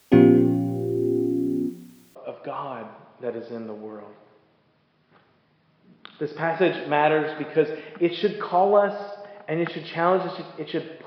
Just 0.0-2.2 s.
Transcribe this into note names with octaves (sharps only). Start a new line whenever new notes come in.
A#2 F3 B3 C#4 F4 G4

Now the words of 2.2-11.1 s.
of God that is in the world. This passage matters because it should call us and it should challenge us, it should